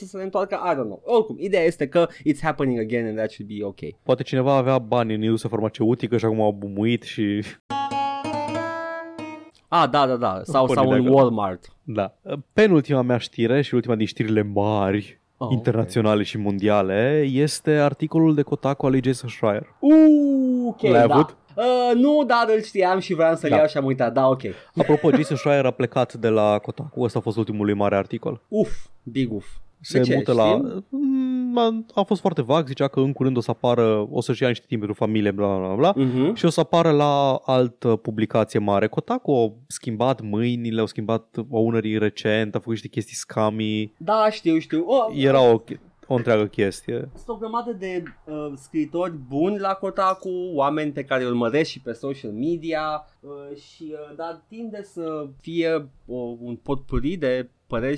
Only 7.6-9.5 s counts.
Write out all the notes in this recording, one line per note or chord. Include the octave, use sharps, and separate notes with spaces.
C#4
C#4
D#4
D4
D#4
E4
D#4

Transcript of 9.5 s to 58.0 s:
Ah, da, da, da, sau, Porni sau de în acolo. Walmart. Da. Penultima mea știre și ultima din știrile mari, Oh, internaționale și mondiale, este articolul de Kotaku al lui Jason Schreier. Uh, ok, L-ai da. avut? Uh, nu, dar îl știam și vreau să-l Da. iau și am uitat, da, ok. Apropo, Jason Schreier a plecat de la Kotaku, ăsta a fost ultimul lui mare articol. Uf, big uf. se De ce, mută la... știm? Mm, A, a fost foarte vag, zicea că în curând o să apară, o să-și ia niște timp pentru familie, bla bla bla, Mhm. și o să apară la altă publicație mare. Kotaku au schimbat mâinile, au schimbat ownerii recent, a făcut niște chestii scami, Da, știu, știu. Oh, era o, o întreagă chestie. Sunt o grămadă de uh, scriitori buni la Kotaku, oameni pe care îi urmăresc și pe social media uh, și uh, dar tinde să fie o, un potpuri de păreri